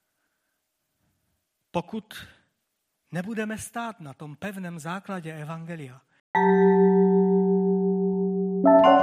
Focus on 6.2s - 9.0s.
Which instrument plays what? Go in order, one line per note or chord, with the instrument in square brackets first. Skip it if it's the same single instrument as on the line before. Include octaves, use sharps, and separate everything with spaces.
[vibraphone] F#3 G4 [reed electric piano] A5 A#5
[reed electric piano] C#4 E5 A5
[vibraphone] C#4 D5 G5 [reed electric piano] C#5 F#5 C6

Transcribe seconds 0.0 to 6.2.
Pokud nebudeme stát na tom pevném základě Evangelia,